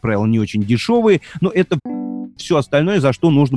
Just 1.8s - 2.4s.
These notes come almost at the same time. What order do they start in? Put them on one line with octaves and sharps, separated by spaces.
B3 D4 G3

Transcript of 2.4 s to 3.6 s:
все остальное, за что нужно